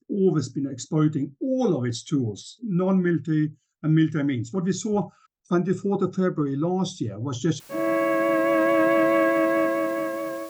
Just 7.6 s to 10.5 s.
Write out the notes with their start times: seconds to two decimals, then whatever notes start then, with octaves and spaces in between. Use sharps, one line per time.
7.74 E4 C#5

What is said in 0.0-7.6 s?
always been exploiting all of its tools, non-military and military means. What we saw 24th of February last year was just